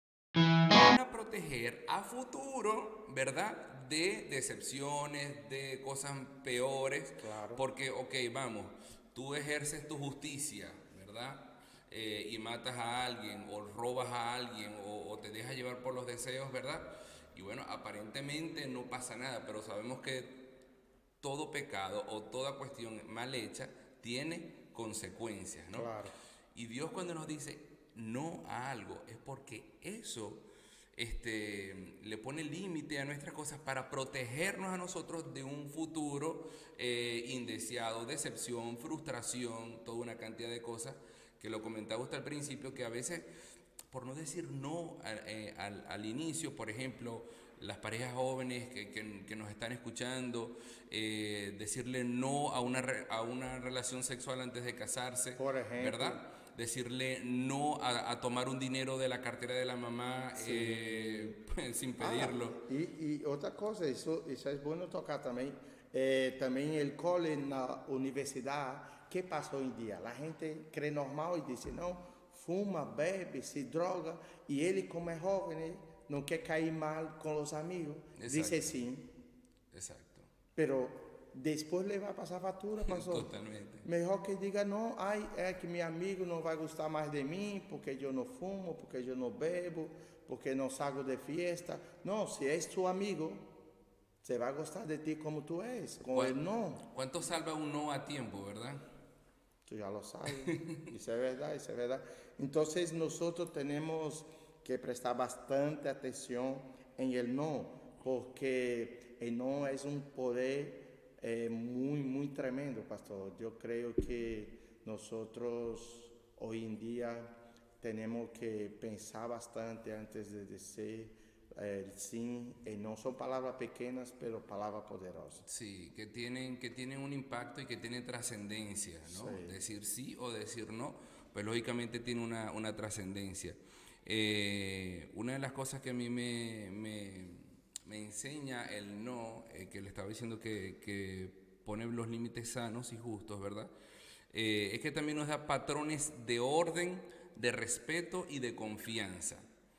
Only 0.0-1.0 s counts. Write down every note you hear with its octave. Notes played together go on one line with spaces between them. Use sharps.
E3
B2 G#3 D#5